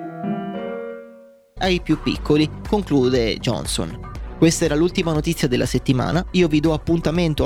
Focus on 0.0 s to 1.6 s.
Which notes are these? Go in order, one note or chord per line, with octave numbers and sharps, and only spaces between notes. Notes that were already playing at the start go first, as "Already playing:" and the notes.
Already playing: E3 F5
G3
A#3 C#5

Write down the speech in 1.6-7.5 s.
ai più piccoli, conclude Johnson. Questa era l'ultima notizia della settimana, io vi do appuntamento